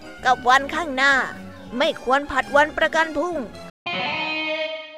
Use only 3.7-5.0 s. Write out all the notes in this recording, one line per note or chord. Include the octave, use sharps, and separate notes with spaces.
F4
F#3
B3
D4
D#4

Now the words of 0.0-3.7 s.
กับวันข้างหน้าไม่ควรผัดวันประกันพรุ่ง